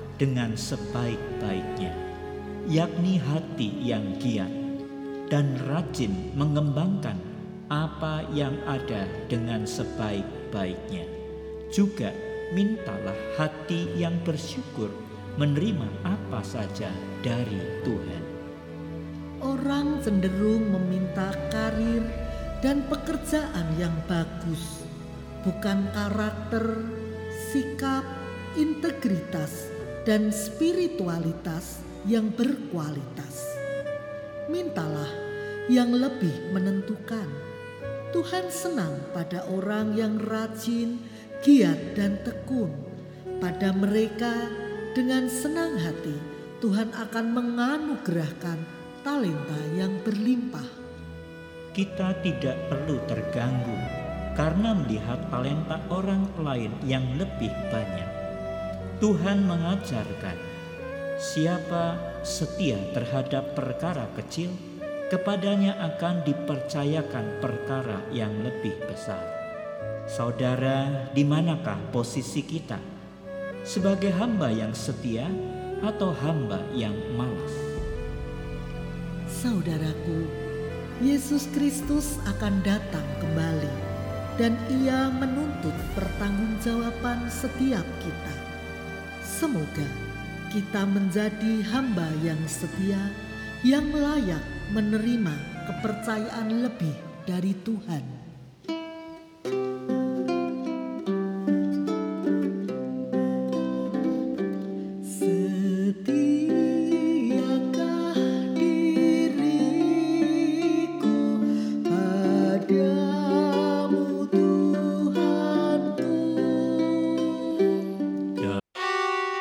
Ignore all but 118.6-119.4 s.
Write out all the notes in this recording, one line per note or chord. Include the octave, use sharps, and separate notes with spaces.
F#4 G4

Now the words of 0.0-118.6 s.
dengan sebaik-baiknya, yakni hati yang giat dan rajin mengembangkan apa yang ada dengan sebaik-baiknya. Juga mintalah hati yang bersyukur menerima apa saja dari Tuhan. Orang cenderung meminta karir dan pekerjaan yang bagus, bukan karakter, sikap, integritas, dan spiritualitas yang berkualitas. Mintalah yang lebih menentukan. Tuhan senang pada orang yang rajin, giat, dan tekun. Pada mereka, dengan senang hati, Tuhan akan menganugerahkan talenta yang berlimpah. Kita tidak perlu terganggu karena melihat talenta orang lain yang lebih banyak. Tuhan mengajarkan siapa setia terhadap perkara kecil, kepadanya akan dipercayakan perkara yang lebih besar. Saudara, di manakah posisi kita? Sebagai hamba yang setia atau hamba yang malas? Saudaraku, Yesus Kristus akan datang kembali dan ia menuntut pertanggungjawaban setiap kita. Semoga kita menjadi hamba yang setia yang layak menerima kepercayaan lebih dari Tuhan.